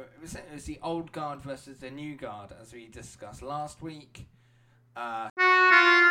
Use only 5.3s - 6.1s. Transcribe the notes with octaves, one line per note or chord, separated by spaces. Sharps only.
F#4
F4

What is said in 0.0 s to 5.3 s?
it was, it was the old guard versus the new guard, as we discussed last week. Uh,